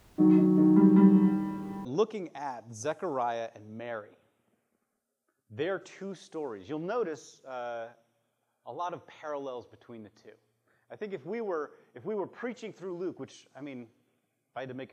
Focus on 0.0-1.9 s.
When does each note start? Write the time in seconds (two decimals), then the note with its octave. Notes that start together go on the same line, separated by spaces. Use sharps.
0.18 D#3 F#3
0.38 D#3
0.57 D#3
0.76 G3
0.96 G3